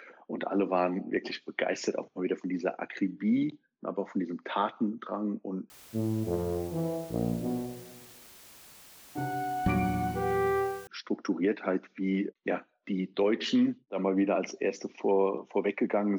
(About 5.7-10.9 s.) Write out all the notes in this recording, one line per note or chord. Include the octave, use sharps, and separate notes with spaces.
A2
F2
E3
A#1
B2
C3 D4 F#5
E2 G2 A#2 F#3 D6 D7
G4 B4